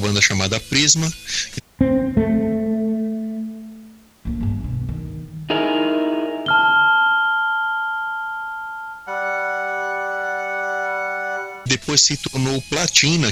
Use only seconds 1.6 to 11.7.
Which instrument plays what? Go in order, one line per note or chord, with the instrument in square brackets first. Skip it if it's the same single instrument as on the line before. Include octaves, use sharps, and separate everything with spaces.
[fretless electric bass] C4
A3
[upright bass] A#1 A#3
E2 G2
B2
D#3
[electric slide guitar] D#4 E4 G#4 A#4
[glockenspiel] A5 F6 G7
[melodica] G3 F#5